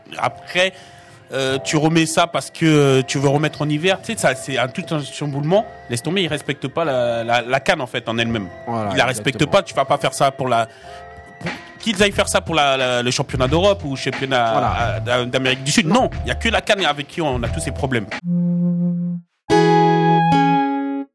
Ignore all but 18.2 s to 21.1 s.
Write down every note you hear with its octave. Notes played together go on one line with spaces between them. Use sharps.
F3
E3 E4 F#4 G#4 G#5
C#4 G#4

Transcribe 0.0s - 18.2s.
Après, euh, tu remets ça parce que tu veux remettre en hiver. Tu sais, ça, c'est un tout un chamboulement. Laisse tomber, ils respectent pas la, la, la canne en fait en elle-même. Voilà, ils la respectent exactement. pas. Tu vas pas faire ça pour la. pour- Qu'ils aillent faire ça pour la, la- le championnat d'Europe ou le championnat Voilà. euh, d'Amérique du Sud. Non, il y a que la canne avec qui on a tous ces problèmes.